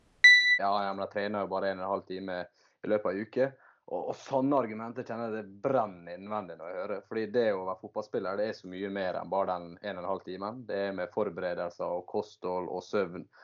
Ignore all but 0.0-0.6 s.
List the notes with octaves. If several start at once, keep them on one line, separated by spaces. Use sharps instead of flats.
B6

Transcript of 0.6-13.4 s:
ja, ja men jeg trener jo bare en og en halv time i løpet av en uke. Og, og sånne argumenter kjenner jeg det brenner innvendig når jeg hører. Fordi det å være fotballspiller det er så mye mer enn bare den en og en halv timen. Det er med forberedelser og kosthold og søvn